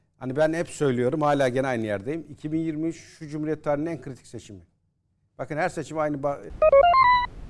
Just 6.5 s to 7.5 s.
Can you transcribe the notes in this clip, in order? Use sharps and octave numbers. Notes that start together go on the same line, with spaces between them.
D#5
C#5
F5
C6
B5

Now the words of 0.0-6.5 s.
hani ben hep söylüyorum hala gene aynı yerdeyim. 2023 şu Cumhuriyet tarihinin en kritik seçimi. Bakın her seçim aynı ba-